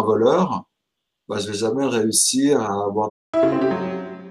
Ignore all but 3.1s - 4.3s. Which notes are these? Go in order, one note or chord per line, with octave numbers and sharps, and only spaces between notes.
E4
C#3
C4
G4
F#3